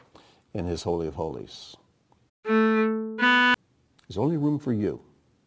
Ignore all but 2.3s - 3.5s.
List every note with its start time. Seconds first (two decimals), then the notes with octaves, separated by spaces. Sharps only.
2.46 A3
3.20 B3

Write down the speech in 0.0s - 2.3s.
in his Holy of Holies.